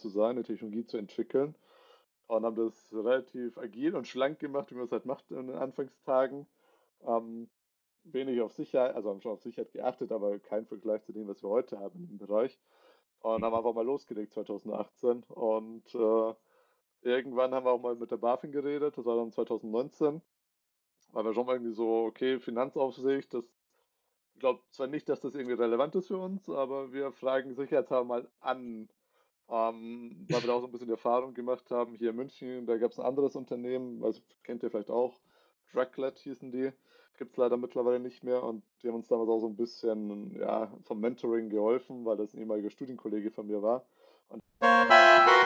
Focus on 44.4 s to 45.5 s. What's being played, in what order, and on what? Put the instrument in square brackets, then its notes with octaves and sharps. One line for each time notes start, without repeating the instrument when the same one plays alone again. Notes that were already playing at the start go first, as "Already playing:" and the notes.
[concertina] A#3 C5 C#5
F4 E5 G5 G#5 B5 E6
F#4 A#4 B4 F#5 C6